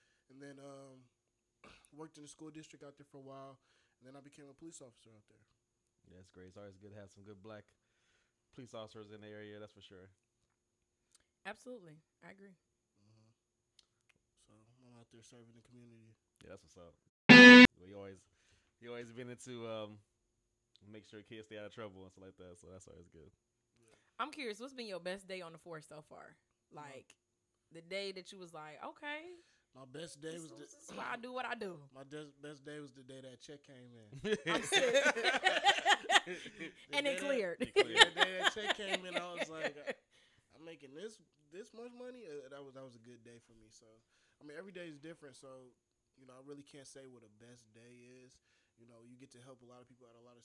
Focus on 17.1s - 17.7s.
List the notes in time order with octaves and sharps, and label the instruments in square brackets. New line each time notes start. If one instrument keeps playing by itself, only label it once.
[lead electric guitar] B3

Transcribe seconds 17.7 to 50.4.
We always, you always been into um, make sure kids stay out of trouble and stuff like that. So that's always good. I'm curious, what's been your best day on the force so far? Like the day that you was like, okay, My best day this, was the, this is why I do what I do. My des- best day was the day that check came in. and it day cleared. It cleared. the day that check came in, I was like, I'm making this this much money. Uh, that was that was a good day for me. So, I mean, every day is different. So, you know, I really can't say what a best day is. You know, you get to help a lot of people out of a lot of